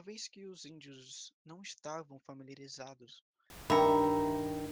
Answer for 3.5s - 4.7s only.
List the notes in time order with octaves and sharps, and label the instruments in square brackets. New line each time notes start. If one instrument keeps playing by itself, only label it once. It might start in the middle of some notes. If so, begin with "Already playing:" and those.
[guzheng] G2 [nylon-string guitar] D#3 [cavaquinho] E5 A#5 [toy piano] G5 B5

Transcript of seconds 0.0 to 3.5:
vez que os índios não estavam familiarizados